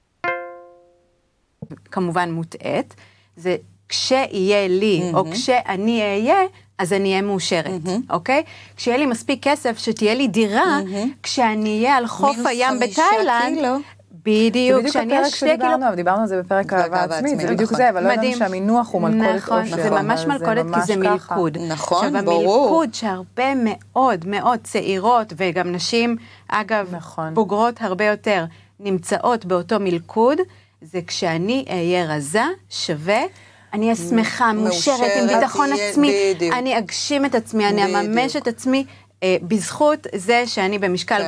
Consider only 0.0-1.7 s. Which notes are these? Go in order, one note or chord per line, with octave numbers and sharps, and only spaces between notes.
F4 C5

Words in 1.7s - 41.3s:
כמובן מוטעית, זה כשיהיה לי, או כשאני אהיה, אז אני אהיה מאושרת, אוקיי? כשיהיה לי מספיק כסף, שתהיה לי דירה, כשאני אהיה על חוף הים בתאילנד. בדיוק, זה בדיוק כשאני הפרק אהיה שתי קילו... דיברנו על זה בפרק אהבה עצמית, זה בדיוק נכון. זה, אבל לא ידענו. שהמינוח הוא מלכודת נכון, עושר. זה ממש מלכודת כי זה. מלכוד. נכון, עכשיו, ברור. המלכוד שהרבה מאוד מאוד צעירות, וגם נשים, אגב, נכון. בוגרות הרבה יותר, נמצאות באותו מלכוד, זה כשאני אהיה רזה, שווה. אני אהיה שמחה, מאושרת, עם ביטחון עצמי, בדיוק. אני אגשים את עצמי, אני. אממש את עצמי בזכות זה שאני במשקל כן.